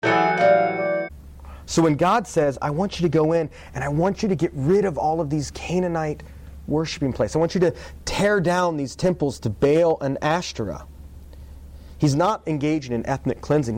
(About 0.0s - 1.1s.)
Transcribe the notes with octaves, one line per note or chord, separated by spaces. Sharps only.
E3 F#3 A3 E4 G4 G#4 G6 C#7
A2 G3 F5
D5